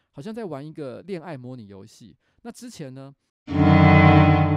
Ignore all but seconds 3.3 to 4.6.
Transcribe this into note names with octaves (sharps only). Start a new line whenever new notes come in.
F#2 D3 D#3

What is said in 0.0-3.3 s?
好像在玩一个恋爱模拟游戏。那之前呢，